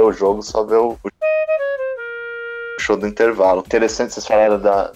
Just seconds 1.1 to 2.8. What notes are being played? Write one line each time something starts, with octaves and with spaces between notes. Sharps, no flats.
D#5
D#5
C#5
C5
A#4